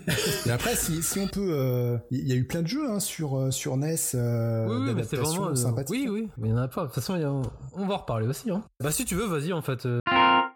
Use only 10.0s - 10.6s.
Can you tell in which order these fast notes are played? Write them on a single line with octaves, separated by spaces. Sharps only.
F4 C4 A#4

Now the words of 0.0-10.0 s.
et après, si, si on peut, il euh, y a eu plein de jeux hein, sur euh, sur NES euh, oui, oui, mais c'est vraiment euh, Oui, oui, mais il y en a pas. De toute façon, on va en reparler aussi. Hein. Bah si tu veux, vas-y en fait,